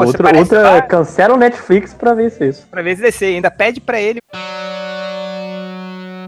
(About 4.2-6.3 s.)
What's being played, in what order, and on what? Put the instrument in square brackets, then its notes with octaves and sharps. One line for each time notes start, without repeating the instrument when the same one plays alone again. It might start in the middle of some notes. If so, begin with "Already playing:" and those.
[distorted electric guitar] F#3 [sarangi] D5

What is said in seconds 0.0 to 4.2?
outra lá cancela o Netflix pra ver se isso. pra ver se descer. Ainda pede pra ele